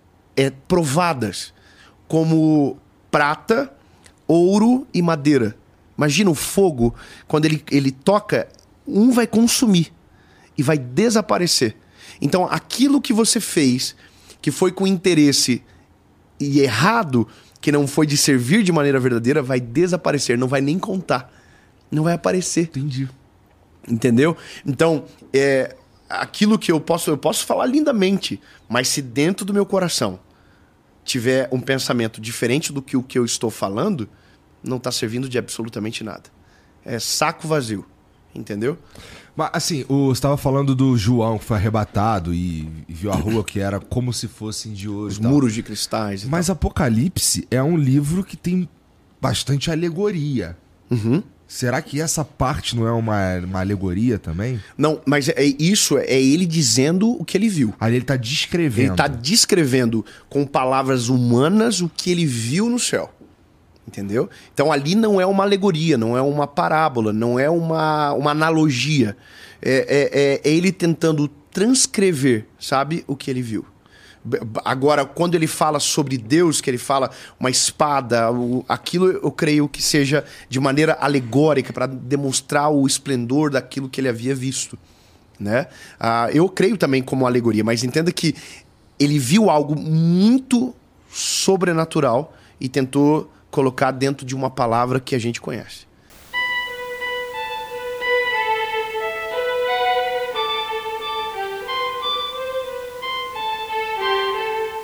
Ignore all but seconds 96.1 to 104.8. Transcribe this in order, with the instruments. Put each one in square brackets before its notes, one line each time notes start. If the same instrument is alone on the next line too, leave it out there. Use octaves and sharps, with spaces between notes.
[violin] B5
[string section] B4
[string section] B4 [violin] B5
[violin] A5
[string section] B4
[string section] B4 [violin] B5
[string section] A4
[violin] E5
[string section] B4
[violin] F#5
[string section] A4 [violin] D6
[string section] A4 [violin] D6
[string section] G4
[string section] B4 [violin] C6
[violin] D6
[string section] C5
B4
[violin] C6
[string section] A4 [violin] A5
[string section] A4
[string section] G4 [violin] C6
[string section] A4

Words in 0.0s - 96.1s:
é, provadas como prata, ouro e madeira. Imagina o fogo, quando ele, ele toca, um vai consumir e vai desaparecer. Então, aquilo que você fez, que foi com interesse e errado, que não foi de servir de maneira verdadeira, vai desaparecer, não vai nem contar. Não vai aparecer. Entendi. Entendeu? Então, é, aquilo que eu posso, eu posso falar lindamente, mas se dentro do meu coração tiver um pensamento diferente do que o que eu estou falando, não está servindo de absolutamente nada. É saco vazio. Entendeu? Mas assim, o, você estava falando do João que foi arrebatado e, e viu a rua que era como se fossem de hoje. Os tal. muros de cristais. Mas Apocalipse é um livro que tem bastante alegoria. tal. Uhum. Será que essa parte não é uma, uma alegoria também? Não, mas é, é isso é ele dizendo o que ele viu. Ali ele tá descrevendo. Ele está descrevendo com palavras humanas o que ele viu no céu. Entendeu? Então ali não é uma alegoria, não é uma parábola, não é uma, uma analogia. É, é- é ele tentando transcrever, sabe, o que ele viu. Agora, quando ele fala sobre Deus, que ele fala uma espada, o- aquilo eu creio que seja de maneira alegórica para demonstrar o esplendor daquilo que ele havia visto né? Ah, eu creio também como alegoria, mas entenda que ele viu algo muito sobrenatural e tentou colocar dentro de uma palavra que a gente conhece,